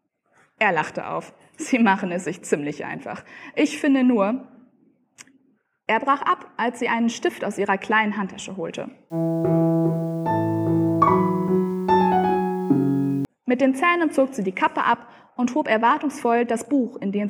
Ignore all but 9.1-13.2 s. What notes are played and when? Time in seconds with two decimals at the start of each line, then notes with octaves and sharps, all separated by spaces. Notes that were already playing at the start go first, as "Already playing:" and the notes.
Already playing: E3
9.45 E3
9.85 E3
10.26 A2 A5
10.66 E3
11.02 C#6
11.07 F#3 B5
11.48 F#3
11.88 F#3 A5
12.00 G#5
12.12 F#5
12.24 G#5
12.29 F#3
12.70 C#3